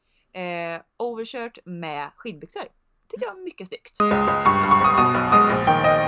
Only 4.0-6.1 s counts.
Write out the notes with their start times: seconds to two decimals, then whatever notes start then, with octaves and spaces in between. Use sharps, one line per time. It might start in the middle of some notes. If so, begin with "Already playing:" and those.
Already playing: G#3 D#6
4.11 C#2
4.28 C#2
4.45 G2 C#6
4.63 G2
4.71 C#6
4.81 G1 D#6
4.98 B2 D#6
5.15 B1
5.32 G#3 D#6
5.50 A#1
5.67 D#3 G5
5.84 D#5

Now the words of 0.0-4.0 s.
ja. Eh, overshirt med skinnbyxor. Tycker jag är mycket snyggt.